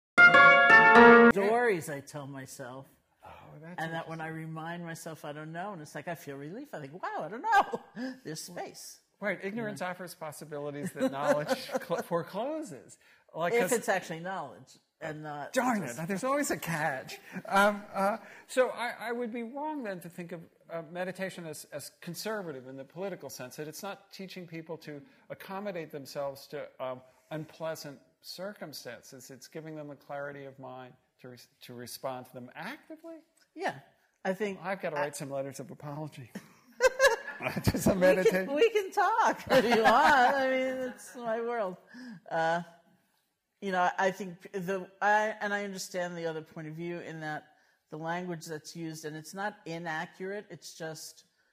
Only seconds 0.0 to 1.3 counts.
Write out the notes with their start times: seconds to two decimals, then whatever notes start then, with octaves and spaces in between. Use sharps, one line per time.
0.18 F5
0.34 C#5
0.70 A4
0.95 A#3